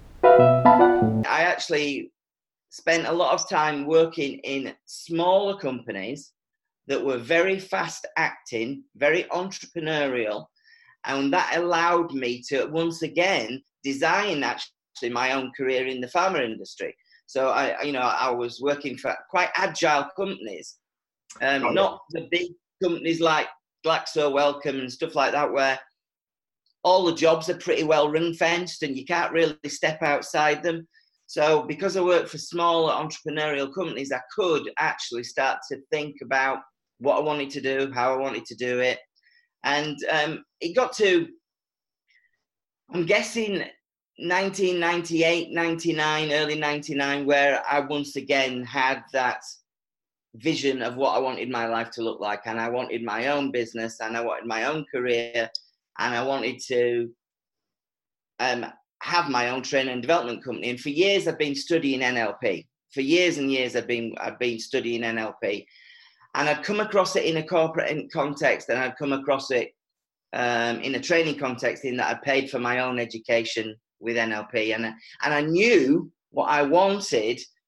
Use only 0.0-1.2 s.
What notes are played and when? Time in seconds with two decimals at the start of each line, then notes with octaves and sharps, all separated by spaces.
0.23 F#4 B4 E5 F5
0.39 B2 E5
0.65 B3 E5 F5 A5 B5
0.79 F4 D5 F#5
1.02 A2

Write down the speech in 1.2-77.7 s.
I actually spent a lot of time working in smaller companies that were very fast acting, very entrepreneurial, and that allowed me to once again design actually my own career in the pharma industry. So I, you know, I was working for quite agile companies, um, oh, not the big companies like Glaxo Wellcome and stuff like that, where all the jobs are pretty well ring fenced and you can't really step outside them. So because I work for smaller entrepreneurial companies, I could actually start to think about what I wanted to do, how I wanted to do it, and um, it got to. I'm guessing 1998, 99, early 99, where I once again had that vision of what I wanted my life to look like. And I wanted my own business and I wanted my own career and I wanted to um, have my own training and development company. And for years, I've been studying NLP. For years and years, I've been, I've been studying NLP. And I'd come across it in a corporate context and I'd come across it um, in a training context in that I paid for my own education with NLP, and and I knew what I wanted